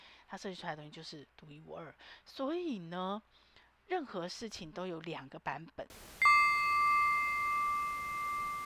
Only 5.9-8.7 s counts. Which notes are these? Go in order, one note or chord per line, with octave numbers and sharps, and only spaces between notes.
D6 C7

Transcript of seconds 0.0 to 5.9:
他设计出来的东西就是独一无二。所以呢，任何事情都有两个版本。